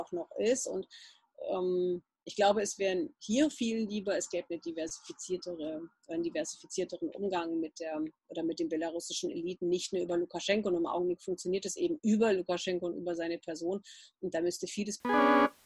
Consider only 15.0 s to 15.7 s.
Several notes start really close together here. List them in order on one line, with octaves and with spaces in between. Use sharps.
B3 G#4 D4 C#4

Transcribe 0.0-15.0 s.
auch noch ist. Und ähm, Ich glaube, es wäre hier viel lieber, es gäbe eine diversifiziertere, einen diversifizierteren Umgang mit der oder mit den belarussischen Eliten, nicht nur über Lukaschenko. Und im Augenblick funktioniert es eben über Lukaschenko und über seine Person. Und da müsste vieles